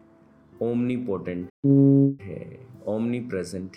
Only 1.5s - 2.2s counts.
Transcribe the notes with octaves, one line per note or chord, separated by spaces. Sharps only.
C#3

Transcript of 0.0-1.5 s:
ओमनी पोटेंट